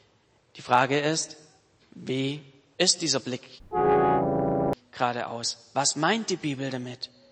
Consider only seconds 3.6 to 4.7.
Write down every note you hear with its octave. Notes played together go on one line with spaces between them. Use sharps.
F2 C#3 E3 G3 F#4 G#4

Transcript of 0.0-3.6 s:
Die Frage ist, wie ist dieser Blick